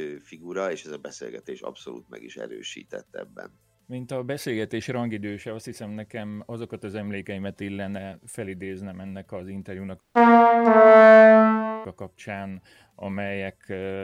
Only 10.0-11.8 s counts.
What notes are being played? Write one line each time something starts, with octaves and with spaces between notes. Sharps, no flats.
A#3
A3